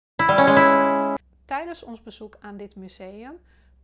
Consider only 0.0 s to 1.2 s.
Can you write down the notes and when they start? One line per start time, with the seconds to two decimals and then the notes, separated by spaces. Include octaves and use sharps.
0.19 E4
0.29 G3
0.38 C#4
0.47 G#3
0.57 E4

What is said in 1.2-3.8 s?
Tijdens ons bezoek aan dit museum